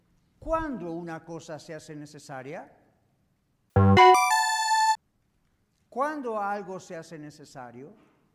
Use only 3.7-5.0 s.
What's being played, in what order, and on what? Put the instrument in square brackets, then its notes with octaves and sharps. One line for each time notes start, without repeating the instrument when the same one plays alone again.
[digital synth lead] G2
[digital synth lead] F#4 [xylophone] F#5 B5 C7
[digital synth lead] D6
A5